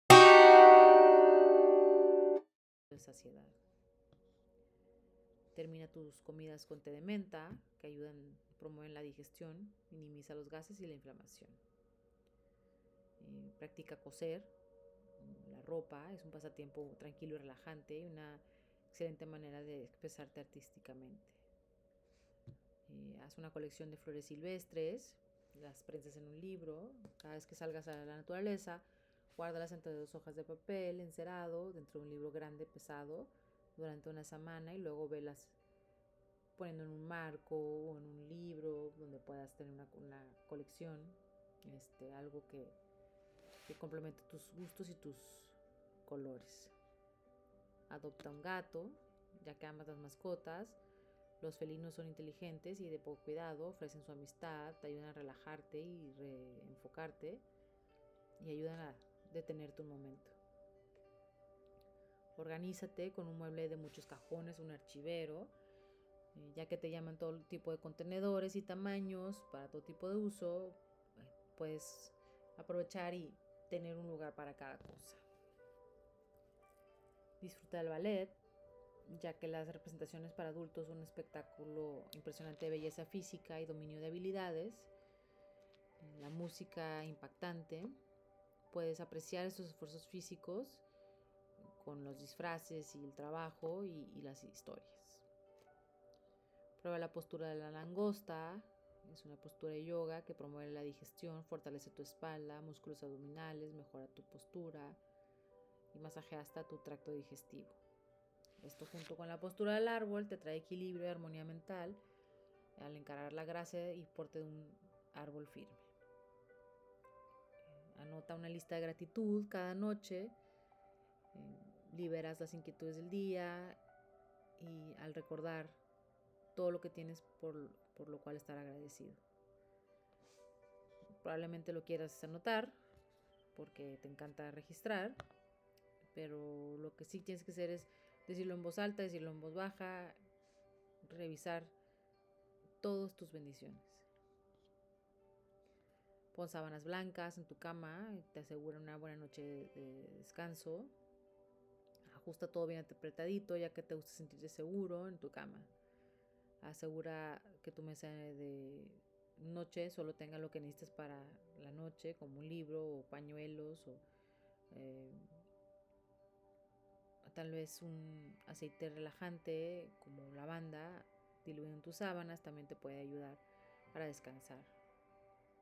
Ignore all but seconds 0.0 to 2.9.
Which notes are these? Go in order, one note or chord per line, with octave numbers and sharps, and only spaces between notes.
D4 D#4 F#4 G4